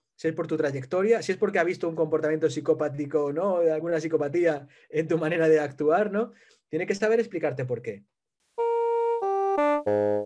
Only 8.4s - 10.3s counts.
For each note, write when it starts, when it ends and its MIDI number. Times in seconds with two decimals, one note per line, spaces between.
8.58 9.17 70
9.22 9.54 67
9.58 9.76 62
9.86 10.19 44